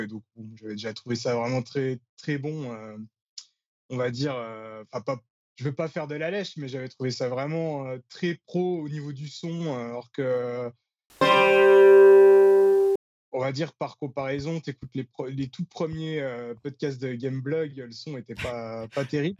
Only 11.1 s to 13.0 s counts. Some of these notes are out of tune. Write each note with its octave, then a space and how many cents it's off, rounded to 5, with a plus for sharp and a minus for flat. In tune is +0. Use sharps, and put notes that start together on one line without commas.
G3 +0 C5 +0